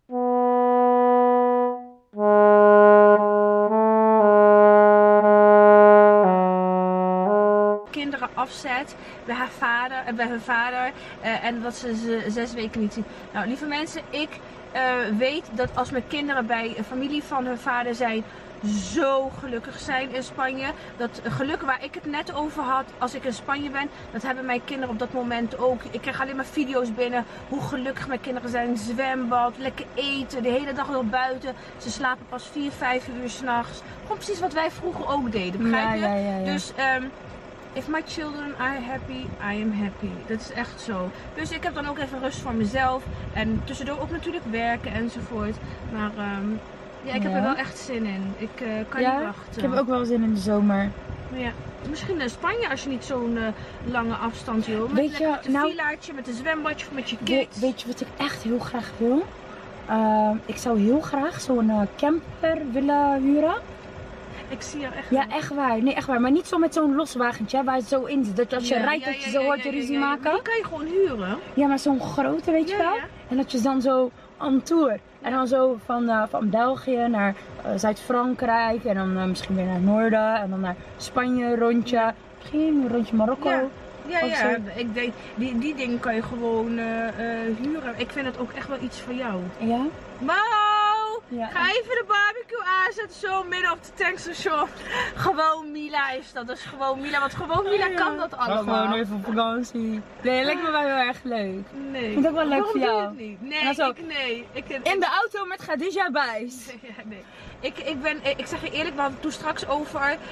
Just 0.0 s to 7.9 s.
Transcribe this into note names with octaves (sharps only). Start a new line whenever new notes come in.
B3
G#3
G#3
A3
G#3
G#3
F#3
G#3